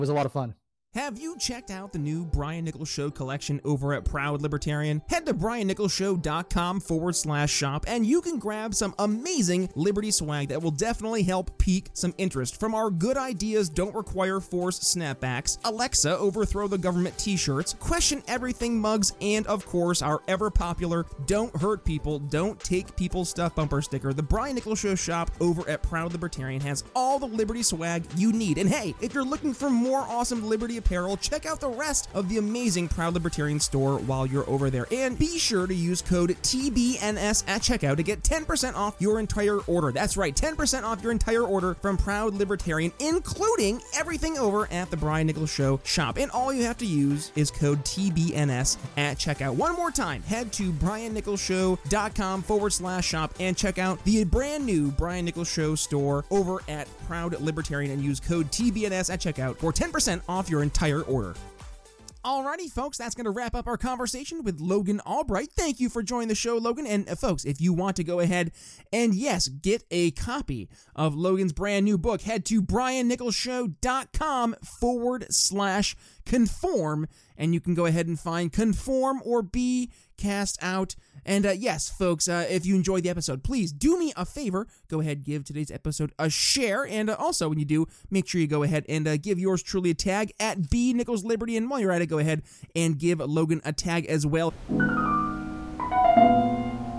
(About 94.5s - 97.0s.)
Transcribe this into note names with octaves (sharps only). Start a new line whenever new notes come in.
G#2 D#3 G#3 B3
F#6
F6
D#6
D6
B5
F#5
F5
A#2 G#3 B3 F5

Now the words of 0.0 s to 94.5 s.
It was a lot of fun. Have you checked out the new Brian Nichols Show collection over at Proud Libertarian? Head to briannicholsshow.com forward slash shop and you can grab some amazing Liberty swag that will definitely help pique some interest. From our Good Ideas Don't Require Force snapbacks, Alexa Overthrow the Government t shirts, Question Everything mugs, and of course, our ever popular Don't Hurt People, Don't Take People's Stuff bumper sticker. The Brian Nichols Show shop over at Proud Libertarian has all the Liberty swag you need. And hey, if you're looking for more awesome Liberty apparel, check out the rest of the amazing Proud Libertarian store while you're over there. And be sure to use code TBNS at checkout to get 10% off your entire order. That's right, 10% off your entire order from Proud Libertarian, including everything over at the Brian Nichols Show shop. And all you have to use is code TBNS at checkout. One more time, head to briannicholsshow.com forward slash shop and check out the brand new Brian Nichols Show store over at Proud Libertarian and use code TBNS at checkout for 10% off your entire order. Alrighty, folks, that's going to wrap up our conversation with Logan Albright. Thank you for joining the show, Logan. And uh, folks, if you want to go ahead and yes, get a copy of Logan's brand new book, head to briannicholsshow.com forward slash conform, and you can go ahead and find conform or be cast out. And uh, yes, folks, uh, if you enjoyed the episode, please do me a favor. Go ahead, give today's episode a share. And uh, also, when you do, make sure you go ahead and uh, give yours truly a tag at B Nichols Liberty. And while you're at it, go ahead and give Logan a tag as well.